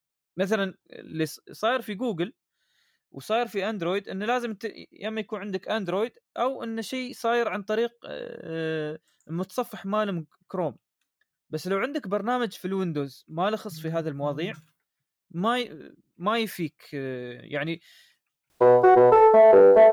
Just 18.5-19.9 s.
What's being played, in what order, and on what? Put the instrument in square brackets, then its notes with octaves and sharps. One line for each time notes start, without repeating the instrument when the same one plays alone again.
[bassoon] B2
F#4
B2
A4
A3
G2
A3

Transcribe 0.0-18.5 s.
مثلا اللي صاير في جوجل وصاير في اندرويد إنه لازم يا إما يكون عندك اندرويد أو إنه شيء صاير عن طريق آه، المتصفح مال كروم بس لو عندك برنامج في الويندوز ما له خص في هذه المواضيع ما ما يفيك آه، يعني